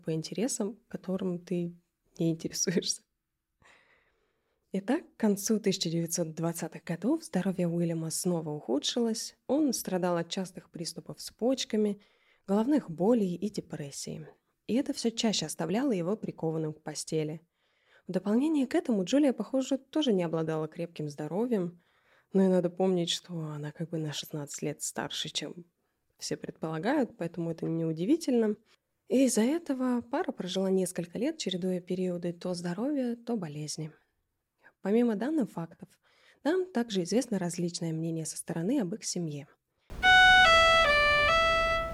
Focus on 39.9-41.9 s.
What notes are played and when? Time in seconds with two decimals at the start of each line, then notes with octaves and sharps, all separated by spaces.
40.04 F#5
40.45 E5
40.86 D5
41.28 E5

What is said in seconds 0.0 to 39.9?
по интересам, которым ты не интересуешься. Итак, к концу 1920-х годов здоровье Уильяма снова ухудшилось, он страдал от частых приступов с почками, головных болей и депрессии. И это все чаще оставляло его прикованным к постели. В дополнение к этому Джулия, похоже, тоже не обладала крепким здоровьем, но и надо помнить, что она как бы на 16 лет старше, чем все предполагают, поэтому это неудивительно. И из-за этого пара прожила несколько лет, чередуя периоды то здоровья, то болезни. Помимо данных фактов, нам также известно различное мнение со стороны об их семье.